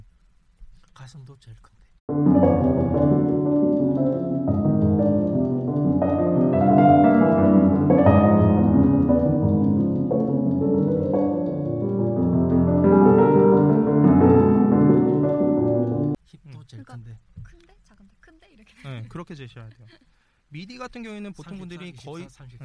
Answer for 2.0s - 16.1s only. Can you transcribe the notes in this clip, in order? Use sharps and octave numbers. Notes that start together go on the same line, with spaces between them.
D3
F#2
D5
E2 C#5
C3
E2
D3 D5
F#3
D3
D4
F#3
C#3
C4 E5
F3
C#3
G#2 D#5
D#3
G#2
D4 D5
F3
C3
B3
D3
F#2
D4 D#5
F3
C3
G2 E5
F5
D3 E5
F5
G2
A#3 E5
E3
G2
F#2
D3
F#2 C#5
D5
G#2 D#5
F3
G#2
E2
C#3
E2
B3 D5
D#3
G#2
C#3
F3
C#3
A3 C#5
C#3
F#2
G2 A4
A#4
D#3
B4
G2 C5
D4 C#5
F3
D3
A#2
G3
A#2
F2
C3
F2
D4
G3
G#4
B2 A4
D3 A#4
G3
D3
A3
D3
F#2
B2 A4
G#3
B2
D3
F#3
D3
D4
F#3
A#2
B3
D3